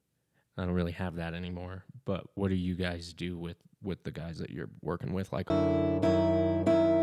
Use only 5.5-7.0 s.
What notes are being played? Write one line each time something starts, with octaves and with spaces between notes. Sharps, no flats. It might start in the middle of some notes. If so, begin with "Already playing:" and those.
Already playing: F#2 D3 E4
F#2 D#3 E4
F#2 D#3 E4